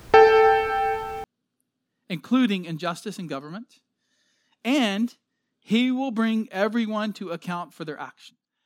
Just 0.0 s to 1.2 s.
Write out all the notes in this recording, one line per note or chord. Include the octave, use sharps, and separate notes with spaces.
A4 G5